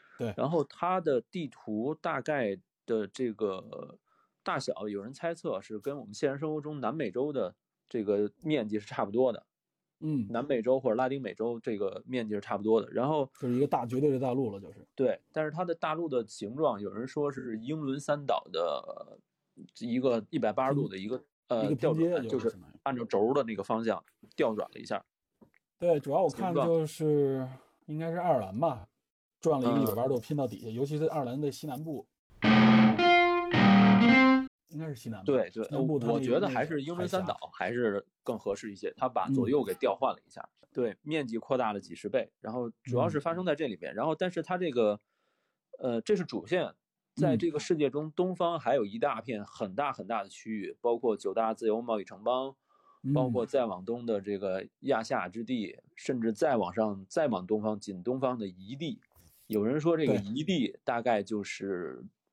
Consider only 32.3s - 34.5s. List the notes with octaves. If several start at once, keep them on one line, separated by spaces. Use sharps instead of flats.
A2 A3 D#4
F4
A#2 G3 D#4
A#3
C4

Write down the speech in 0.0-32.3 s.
对。然后它的地图大概的这个大小，有人猜测是跟我们现实生活中南美洲的这个面积是差不多的。嗯，南美洲或者拉丁美洲这个面积是差不多的，然后就是一个大绝对的大陆了，就是对。但是它的大陆的形状，有人说是英伦三岛的一个一百八十度的一个呃调转，就是按照轴的那个方向调转了一下。对，主要我看就是应该是爱尔兰吧，转了一个一百八十度拼到底下，尤其是爱尔兰的西南部。